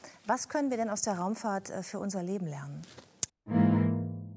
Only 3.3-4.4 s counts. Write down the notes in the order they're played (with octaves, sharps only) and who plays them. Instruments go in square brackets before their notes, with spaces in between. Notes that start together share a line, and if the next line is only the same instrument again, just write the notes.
[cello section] G#2 E3 A#3